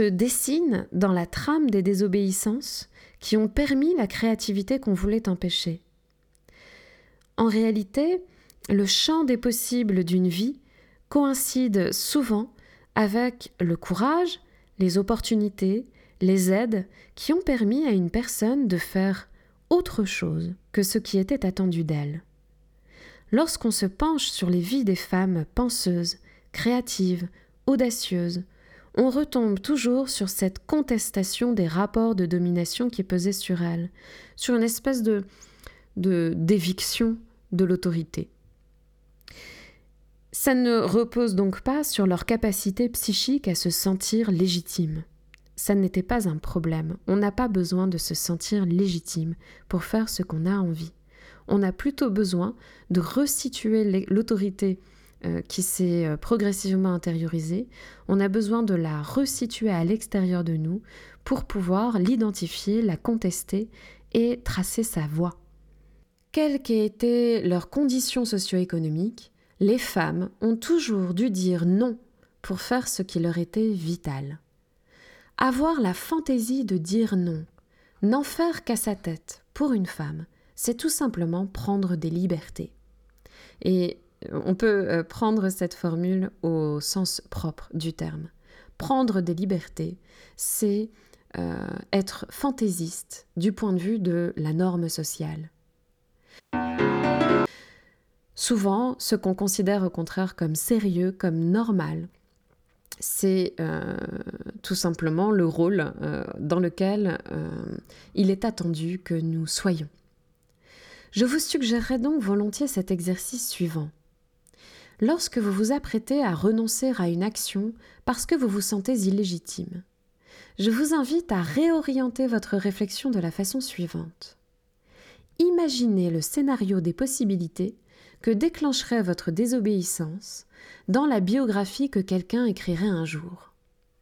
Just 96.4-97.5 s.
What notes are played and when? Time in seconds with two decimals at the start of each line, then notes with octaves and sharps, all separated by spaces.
96.53 E2
96.78 C#3 F3 G#3
97.03 E2 D4
97.21 E4
97.29 C#3 F3 G#3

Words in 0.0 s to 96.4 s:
dessine dans la trame des désobéissances qui ont permis la créativité qu'on voulait empêcher. En réalité, le champ des possibles d'une vie coïncide souvent avec le courage, les opportunités, les aides qui ont permis à une personne de faire autre chose que ce qui était attendu d'elle. Lorsqu'on se penche sur les vies des femmes penseuses, créatives, audacieuses, on retombe toujours sur cette contestation des rapports de domination qui pesaient sur elles, sur une espèce de d'éviction de l'autorité. Ça ne repose donc pas sur leur capacité psychique à se sentir légitime ça n'était pas un problème. On n'a pas besoin de se sentir légitime pour faire ce qu'on a envie. On a plutôt besoin de resituer l'autorité euh, qui s'est euh, progressivement intériorisée. On a besoin de la resituer à l'extérieur de nous pour pouvoir l'identifier, la contester et tracer sa voie. Quelles qu'aient été leurs conditions socio-économiques, les femmes ont toujours dû dire non pour faire ce qui leur était vital. Avoir la fantaisie de dire non, n'en faire qu'à sa tête, pour une femme, c'est tout simplement prendre des libertés. Et on peut euh, prendre cette formule au sens propre du terme. Prendre des libertés, c'est euh, être fantaisiste du point de vue de la norme sociale.